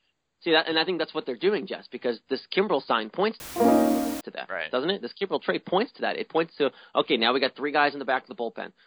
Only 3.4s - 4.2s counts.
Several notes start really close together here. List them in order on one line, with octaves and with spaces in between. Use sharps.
F4 A#3 C#4 D#4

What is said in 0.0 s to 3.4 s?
See that, and I think that's what they're doing, Jess, because this Kimbrel sign points